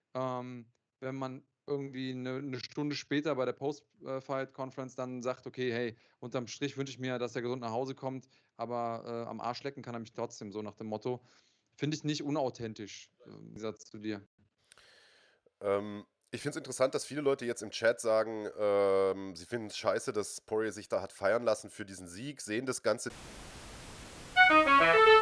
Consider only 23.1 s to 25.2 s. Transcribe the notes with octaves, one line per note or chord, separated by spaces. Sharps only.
F#5
D#4
C#4
E3
A4
A4